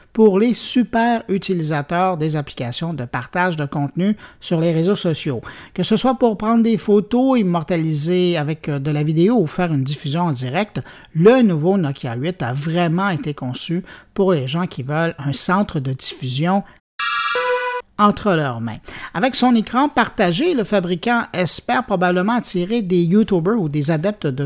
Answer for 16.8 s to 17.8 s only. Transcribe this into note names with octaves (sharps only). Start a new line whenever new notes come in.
D6 E6 F6 G#6 A#6
B4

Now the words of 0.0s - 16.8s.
pour les super utilisateurs des applications de partage de contenu sur les réseaux sociaux. Que ce soit pour prendre des photos, immortaliser avec de la vidéo ou faire une diffusion en direct, le nouveau Nokia 8 a vraiment été conçu pour les gens qui veulent un centre de diffusion